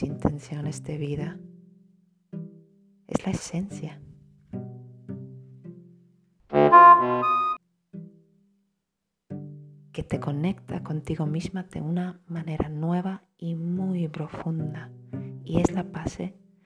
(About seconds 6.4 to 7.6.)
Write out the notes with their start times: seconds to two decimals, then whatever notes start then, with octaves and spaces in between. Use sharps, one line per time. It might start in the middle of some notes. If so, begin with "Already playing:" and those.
6.52 D2
6.72 F4
6.99 B2
7.22 D#6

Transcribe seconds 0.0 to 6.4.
intenciones de vida? Es la esencia.